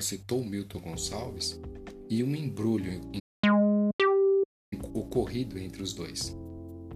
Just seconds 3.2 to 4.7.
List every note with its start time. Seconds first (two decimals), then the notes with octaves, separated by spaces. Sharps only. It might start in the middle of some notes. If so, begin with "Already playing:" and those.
3.43 G#3
4.00 G4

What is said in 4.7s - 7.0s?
ocorrido entre os dois.